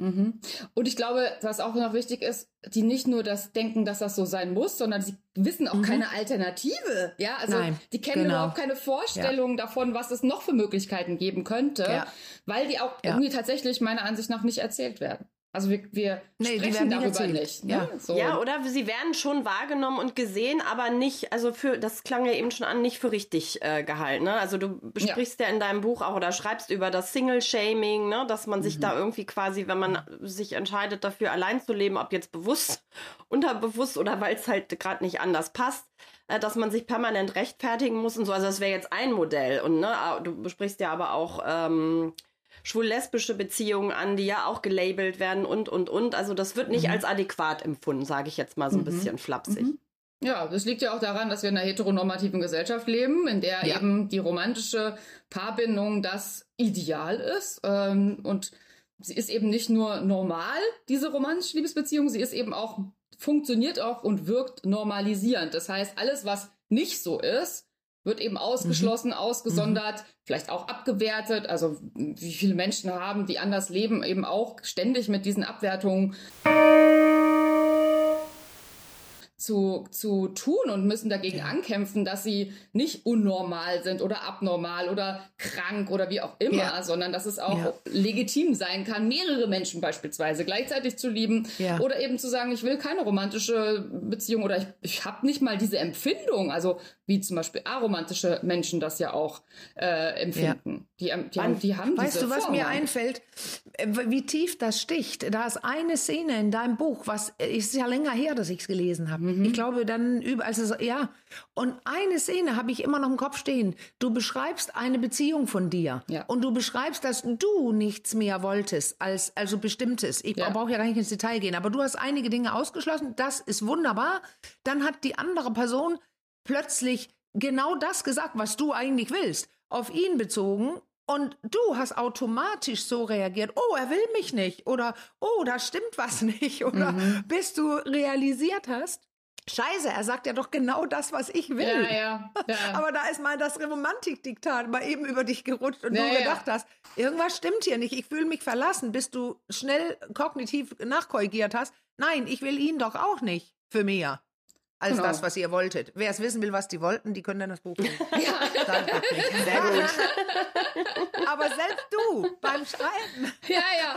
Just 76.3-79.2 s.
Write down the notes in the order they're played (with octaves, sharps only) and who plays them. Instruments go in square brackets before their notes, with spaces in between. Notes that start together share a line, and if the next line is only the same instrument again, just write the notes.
[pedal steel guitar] D#4 D5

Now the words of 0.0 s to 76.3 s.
Mhm. Und ich glaube, was auch noch wichtig ist, die nicht nur das denken, dass das so sein muss, sondern sie wissen auch mhm. keine Alternative. Ja, also Nein, die kennen genau. überhaupt keine Vorstellung ja. davon, was es noch für Möglichkeiten geben könnte, ja. weil die auch ja. irgendwie tatsächlich meiner Ansicht nach nicht erzählt werden. Also wir, wir nee, sprechen darüber nicht. nicht ne? ja. So. ja, oder sie werden schon wahrgenommen und gesehen, aber nicht, also für, das klang ja eben schon an, nicht für richtig äh, gehalten. Ne? Also du besprichst ja. ja in deinem Buch auch oder schreibst über das Single-Shaming, ne? dass man sich mhm. da irgendwie quasi, wenn man sich entscheidet dafür allein zu leben, ob jetzt bewusst, unterbewusst oder weil es halt gerade nicht anders passt, äh, dass man sich permanent rechtfertigen muss und so. Also das wäre jetzt ein Modell. Und ne, du besprichst ja aber auch ähm, schwul-lesbische Beziehungen an, die ja auch gelabelt werden und, und, und. Also das wird nicht mhm. als adäquat empfunden, sage ich jetzt mal so ein mhm. bisschen flapsig. Mhm. Ja, das liegt ja auch daran, dass wir in einer heteronormativen Gesellschaft leben, in der ja. eben die romantische Paarbindung das Ideal ist. Ähm, und sie ist eben nicht nur normal, diese romantische Liebesbeziehung, sie ist eben auch, funktioniert auch und wirkt normalisierend. Das heißt, alles, was nicht so ist, wird eben ausgeschlossen, mhm. ausgesondert, mhm. vielleicht auch abgewertet. Also wie viele Menschen haben, die anders leben, eben auch ständig mit diesen Abwertungen